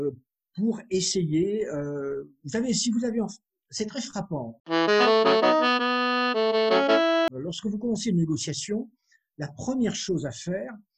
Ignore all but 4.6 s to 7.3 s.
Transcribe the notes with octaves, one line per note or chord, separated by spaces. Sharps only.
E3
G#3
B3
A3
C#3 F#3 A3
F#3 B3 D#4
B3
B3
A3
A3
F#3 A3 C#4
A3 C#4 E4